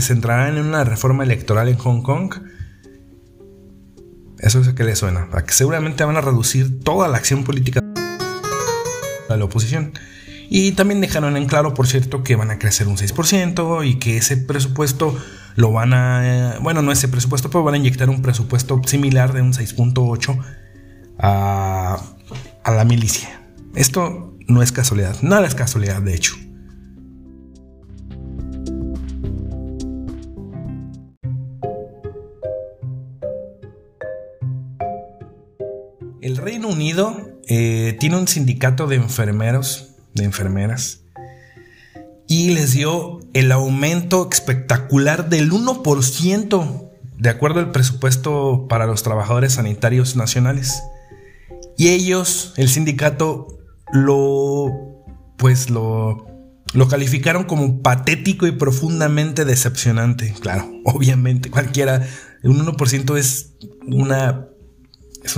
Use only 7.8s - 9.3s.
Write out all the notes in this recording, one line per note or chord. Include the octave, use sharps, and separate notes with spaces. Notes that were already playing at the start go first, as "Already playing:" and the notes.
Already playing: G#3
F4
F#4
G#4
C#5
B4
A#4
B4
C#5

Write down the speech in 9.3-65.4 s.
de la oposición. Y también dejaron en claro, por cierto, que van a crecer un 6% y que ese presupuesto lo van a, bueno, no ese presupuesto, pero van a inyectar un presupuesto similar de un 6.8 a, a la milicia. Esto no es casualidad, nada es casualidad de hecho. El Reino Unido eh, tiene un sindicato de enfermeros, de enfermeras, y les dio el aumento espectacular del 1% de acuerdo al presupuesto para los trabajadores sanitarios nacionales. Y ellos, el sindicato, lo, pues lo, lo calificaron como patético y profundamente decepcionante. Claro, obviamente, cualquiera, un 1% es una, es